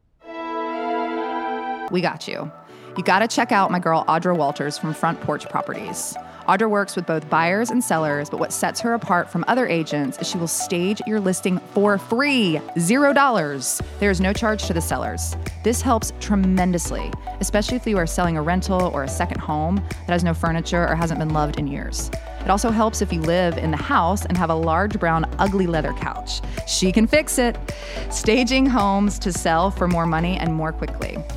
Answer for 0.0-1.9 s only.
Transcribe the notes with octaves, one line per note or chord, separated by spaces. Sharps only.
B3 E4 A4 E5
F5
G5